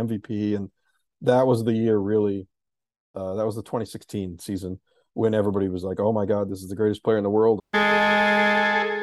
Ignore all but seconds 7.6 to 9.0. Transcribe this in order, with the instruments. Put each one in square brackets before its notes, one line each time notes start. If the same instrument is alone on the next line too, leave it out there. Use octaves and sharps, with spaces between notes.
[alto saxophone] G#3 [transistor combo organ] G#4 A4